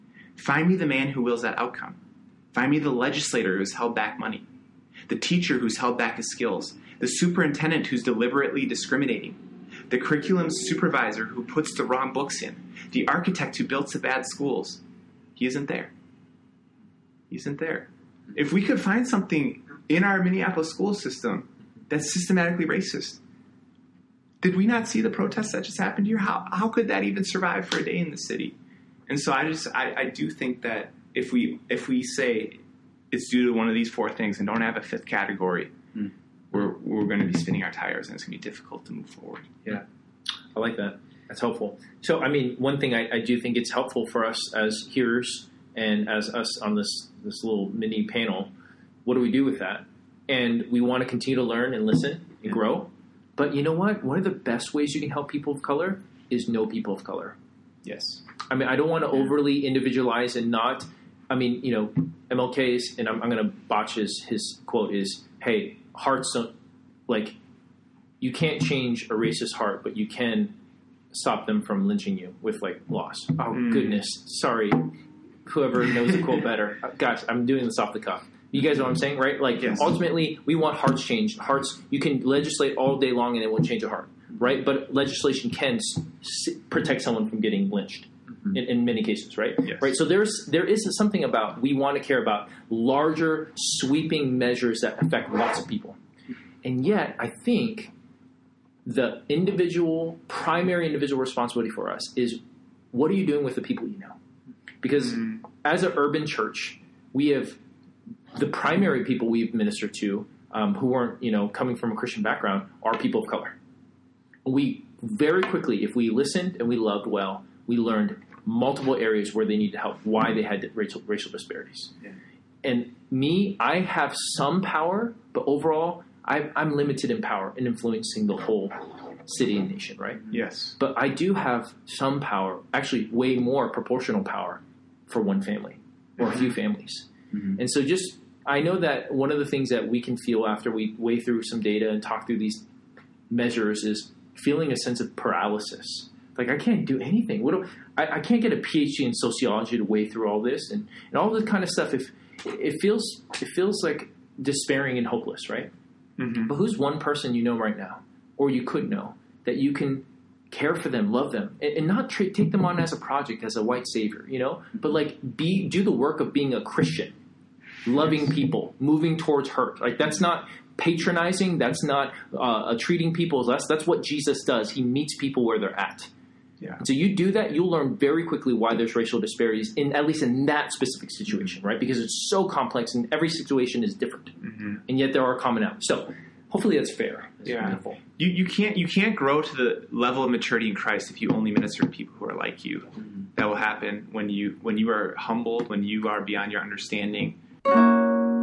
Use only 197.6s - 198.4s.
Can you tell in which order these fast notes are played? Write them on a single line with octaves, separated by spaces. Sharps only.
C#5 C#4 F#4 A#3 E4